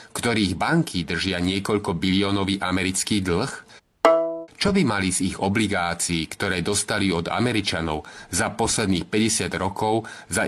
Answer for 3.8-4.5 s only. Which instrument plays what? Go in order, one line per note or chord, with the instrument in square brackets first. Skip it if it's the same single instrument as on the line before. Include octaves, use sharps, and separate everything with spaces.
[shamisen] E3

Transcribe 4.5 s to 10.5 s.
Čo by mali z ich obligácií, ktoré dostali od Američanov za posledných 50 rokov za